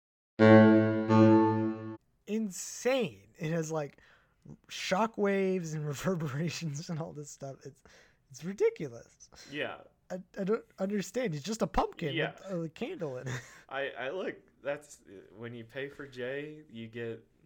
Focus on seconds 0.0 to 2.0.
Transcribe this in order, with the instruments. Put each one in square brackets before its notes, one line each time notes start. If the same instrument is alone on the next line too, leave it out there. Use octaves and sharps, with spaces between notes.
[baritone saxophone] A2
A2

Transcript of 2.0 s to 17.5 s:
insane. It has like shock waves and reverberations and all this stuff. It's it's ridiculous. yeah, I, I don't understand. It's just a pumpkin Yeah. with a candle in it. I I look. That's when you pay for Jay, you get